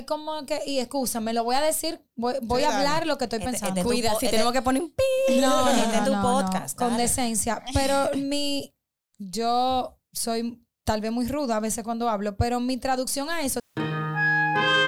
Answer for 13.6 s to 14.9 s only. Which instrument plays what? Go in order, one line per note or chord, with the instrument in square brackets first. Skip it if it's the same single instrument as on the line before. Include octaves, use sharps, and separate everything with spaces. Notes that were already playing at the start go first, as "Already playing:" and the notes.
[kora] D#3 D#5
[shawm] G#5
[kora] G#4 [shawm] C5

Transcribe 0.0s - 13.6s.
como que, y escúchame, lo voy a decir, voy, a hablar lo que estoy Este- pensando. este tu Cuida, si este- tenemos que poner un pi. No, no, Este no, tu no, no, podcast, con decencia. Pero mi, yo soy tal vez muy ruda a veces cuando hablo, pero mi traducción a eso,